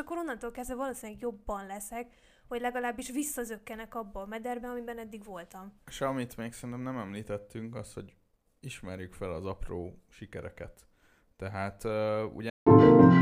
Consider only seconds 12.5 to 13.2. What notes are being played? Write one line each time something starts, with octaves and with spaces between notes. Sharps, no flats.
C3 D#3 F#3 F4 A4
A#3
C3 F3 C4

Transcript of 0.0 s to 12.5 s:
akkor onnantól kezdve valószínűleg jobban leszek, hogy legalábbis visszazökkenek abba a mederbe, amiben eddig voltam. És amit még szerintem nem említettünk, az, hogy ismerjük fel az apró sikereket. Tehát ugye